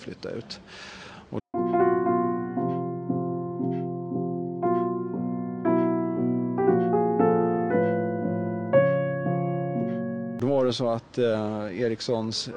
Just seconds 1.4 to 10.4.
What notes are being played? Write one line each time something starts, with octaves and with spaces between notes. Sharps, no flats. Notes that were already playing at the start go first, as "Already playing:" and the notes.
B2 F#3 F4
F4
F#4
B2 F#3 F4
C3 F3 F4
C3 F3
C3 F3
C3 F3
B2 F#3 F4
B2 F#3
B2 F#3 E4
B2 F#3
G4
A#2 F3 F#4
G#4
A#2 F3 A4
A2 F3 B4
A2 F3
C#3 F3 C#5
C#3 F3
A#2
F#3